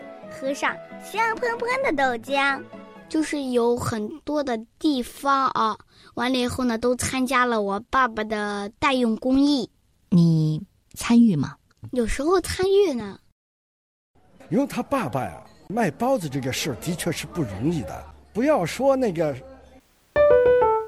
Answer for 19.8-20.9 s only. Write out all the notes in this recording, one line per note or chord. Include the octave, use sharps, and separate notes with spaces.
D5
B4
B4
A4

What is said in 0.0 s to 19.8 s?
喝上香喷喷的豆浆。就是有很多的地方啊，完了以后呢，都参加了我爸爸的代用公益。你参与吗？有时候参与呢。因为他爸爸呀，卖包子这个事儿的确是不容易的。不要说那个